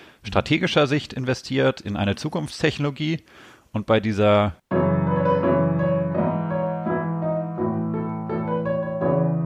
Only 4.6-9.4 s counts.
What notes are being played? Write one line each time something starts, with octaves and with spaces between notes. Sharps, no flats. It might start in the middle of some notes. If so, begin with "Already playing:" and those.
F#2 C#3 E3 C#5
B4
C#5
B4
F#2 C#3 E3 C#5
C#5
G#2 E3 D#5
C#5
G#2 E3 E4
D#4
A2 E3 F#4
A4
A2 E3 A4
B4
C#5
C#5
E2 C#3 E3 C#5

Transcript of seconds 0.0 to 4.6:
strategischer Sicht investiert in eine Zukunftstechnologie. Und bei dieser